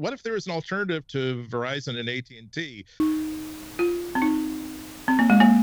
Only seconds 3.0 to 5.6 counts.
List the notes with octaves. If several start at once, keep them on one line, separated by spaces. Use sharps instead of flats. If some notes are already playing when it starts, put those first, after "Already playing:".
Already playing: D#4
F4
C4
D#4
C4
A#3
G#3
A#3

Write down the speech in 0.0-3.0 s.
What if there was an alternative to Verizon and AT and T?